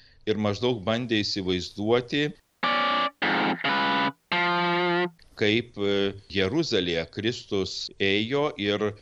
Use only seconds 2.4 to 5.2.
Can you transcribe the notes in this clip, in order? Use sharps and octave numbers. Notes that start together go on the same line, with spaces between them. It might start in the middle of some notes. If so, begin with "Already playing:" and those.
C#4 D5
F2 G#2
C#3 B4
F3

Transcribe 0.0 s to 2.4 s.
ir maždaug bandė įsivaizduoti,